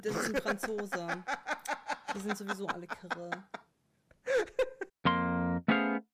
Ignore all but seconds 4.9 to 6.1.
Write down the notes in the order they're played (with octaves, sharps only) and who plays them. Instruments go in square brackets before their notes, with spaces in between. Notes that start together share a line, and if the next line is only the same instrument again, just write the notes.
[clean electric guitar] F2 A#3 C6
A3 B3 C#4 G#4 C5 F5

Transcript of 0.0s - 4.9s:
Stimmt, das ist ein Franzose. Die sind sowieso alle kirre.